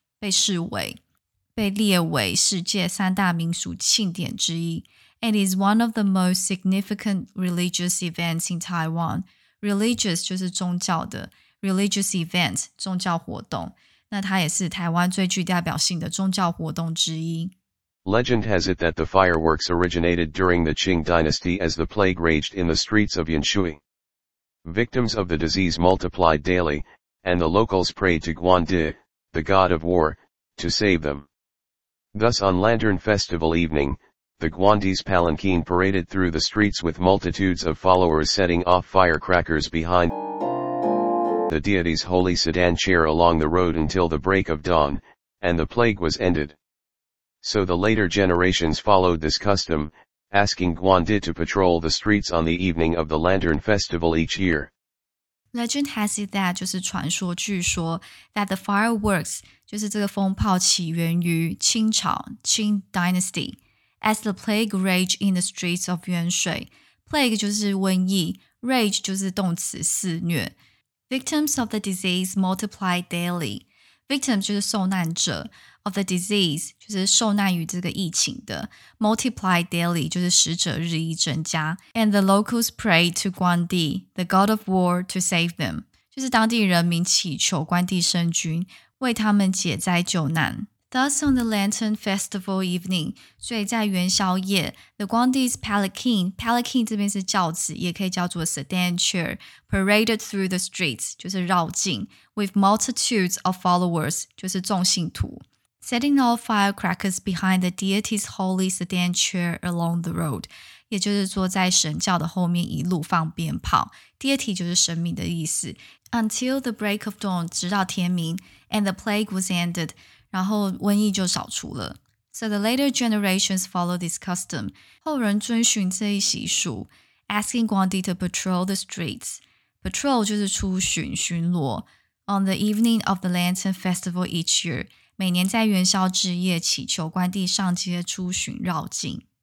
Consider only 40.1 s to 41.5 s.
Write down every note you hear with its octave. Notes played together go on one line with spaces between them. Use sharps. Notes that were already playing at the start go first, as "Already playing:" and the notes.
Already playing: D#3 G3 D4 G#5
C3 G3 D4 F4 A#5
A#2 F3 G#3 C4 G#5
D3 G3 C4 F4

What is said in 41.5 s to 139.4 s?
the deity's holy sedan chair along the road until the break of dawn, and the plague was ended. So the later generations followed this custom, asking Guandi to patrol the streets on the evening of the Lantern Festival each year. Legend has it that 就是传说，据说 that the fireworks 就是这个蜂炮起源于清朝 Qing Dynasty。As the plague raged in the streets of 元水，plague 就是瘟疫，rage 就是动词肆虐。Victims of the disease multiplied daily. Victim 就是受难者，of the disease 就是受难于这个疫情的，multiply daily 就是使者日益增加，and the locals pray to Guandi, the god of war, to save them，就是当地人民祈求关帝圣君 为他们解灾救难。Thus, on the Lantern Festival evening，所以在元宵夜，the Guandi's palanquin，palanquin 这边是轿子，也可以叫做 sedan chair，paraded through the streets 就是绕境，with multitudes of followers 就是众信徒，setting off firecrackers behind the deity's holy sedan chair along the road，也就是说在神轿的后面一路放鞭炮，deity 就是神明的意思，until the break of dawn 直到天明，and the plague was ended。然后瘟疫就扫除了。So the later generations follow this custom，后人遵循这一习俗，asking Guandi to patrol the streets。Patrol 就是出巡、巡逻。On the evening of the Lantern Festival each year，每年在元宵之夜祈求关帝上街出巡绕境。